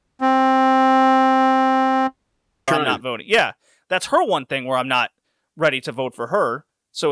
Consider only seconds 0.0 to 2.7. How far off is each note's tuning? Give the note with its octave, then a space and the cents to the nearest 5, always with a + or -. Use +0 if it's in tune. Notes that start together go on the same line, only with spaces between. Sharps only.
C4 +10